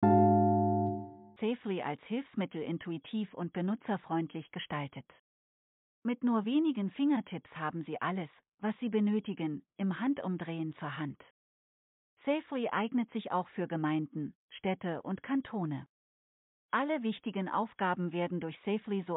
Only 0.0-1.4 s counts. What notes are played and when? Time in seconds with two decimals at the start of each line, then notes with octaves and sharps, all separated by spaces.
0.03 G#2 G#3 D4 F#4 F5 A5